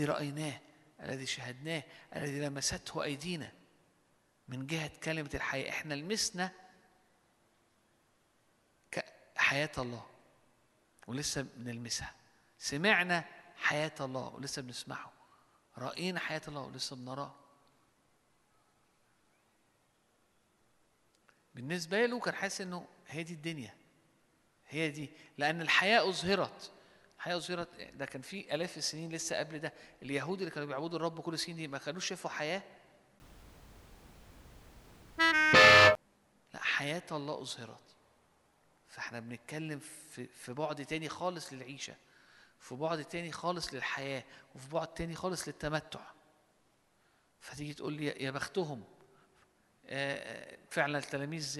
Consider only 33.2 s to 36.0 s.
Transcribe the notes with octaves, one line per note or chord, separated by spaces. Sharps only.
E4
D#4
A4 C5 D#5